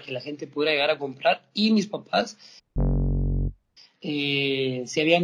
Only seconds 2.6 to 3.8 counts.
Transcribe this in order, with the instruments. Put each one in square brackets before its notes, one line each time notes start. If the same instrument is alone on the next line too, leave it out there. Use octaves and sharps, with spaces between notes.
[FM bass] F#1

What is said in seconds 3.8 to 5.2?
eh, se habían